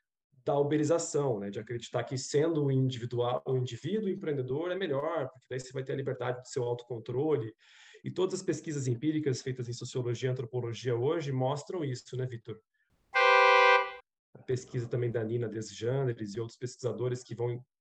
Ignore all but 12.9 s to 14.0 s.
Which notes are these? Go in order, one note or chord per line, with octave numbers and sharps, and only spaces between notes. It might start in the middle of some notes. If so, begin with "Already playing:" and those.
G4 B4 C5